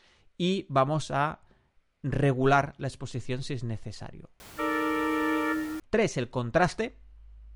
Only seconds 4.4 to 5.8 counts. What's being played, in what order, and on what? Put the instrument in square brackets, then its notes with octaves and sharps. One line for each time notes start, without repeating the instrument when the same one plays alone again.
[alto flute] D#4 [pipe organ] A4 A#4 D5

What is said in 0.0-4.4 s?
y vamos a regular la exposición si es necesario.